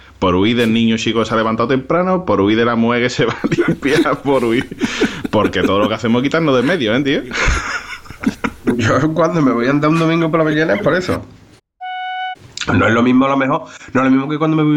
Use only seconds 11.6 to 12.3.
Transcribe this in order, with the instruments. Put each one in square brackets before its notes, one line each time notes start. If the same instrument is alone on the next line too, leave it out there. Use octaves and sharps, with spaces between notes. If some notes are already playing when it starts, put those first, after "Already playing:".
[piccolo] F#5